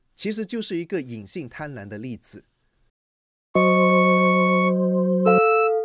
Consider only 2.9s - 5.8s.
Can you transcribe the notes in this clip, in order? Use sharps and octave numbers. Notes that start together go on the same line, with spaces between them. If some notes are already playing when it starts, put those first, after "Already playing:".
F#3 C5 D#5 C#6
A4 F5 E6